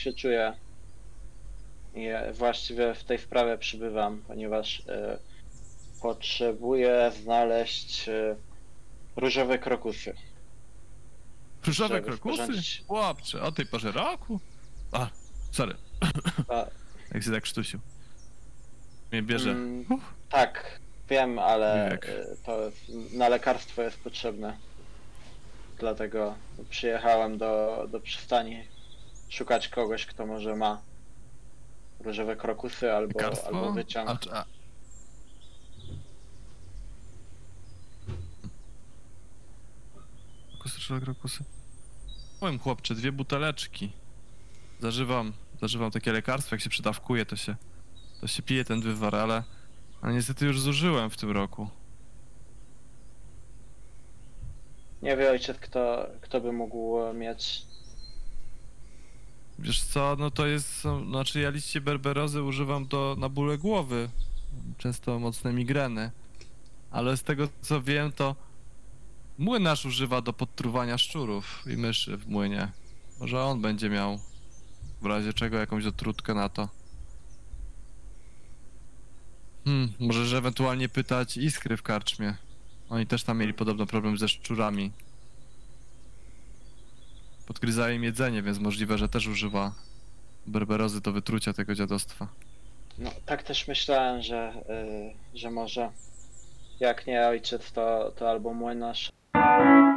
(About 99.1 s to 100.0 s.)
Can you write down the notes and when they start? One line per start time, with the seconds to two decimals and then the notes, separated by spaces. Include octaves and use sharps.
99.35 B3 D4
99.60 C#4 E4